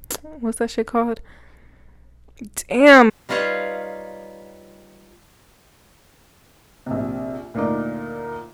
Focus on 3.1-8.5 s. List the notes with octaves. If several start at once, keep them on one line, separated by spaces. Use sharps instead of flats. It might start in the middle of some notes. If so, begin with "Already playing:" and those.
G3 D#4 F4 B4 C#5 F5
A#1 C3
D2 A#2 D4 D#4 D6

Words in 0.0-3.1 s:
what's that shit called? Damn,